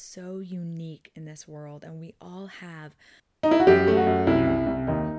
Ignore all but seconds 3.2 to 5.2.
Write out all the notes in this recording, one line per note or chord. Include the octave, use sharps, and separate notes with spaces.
D#4
E4
F#4
F#2 G4
A3
F#4
F#2
C2 E4
C2
C2
D#2 D#4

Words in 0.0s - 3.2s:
so unique in this world, and we all have